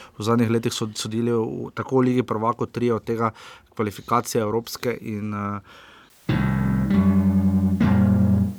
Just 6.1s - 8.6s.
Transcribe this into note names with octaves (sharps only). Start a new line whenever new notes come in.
C2 A2 D#3
F#2 G3
F#2 A#2 G3 A#3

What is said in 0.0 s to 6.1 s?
v zadnjih letih sod- sodili v tako v Ligi Prvako, tri od tega kvalifikacije evropske. In, uh,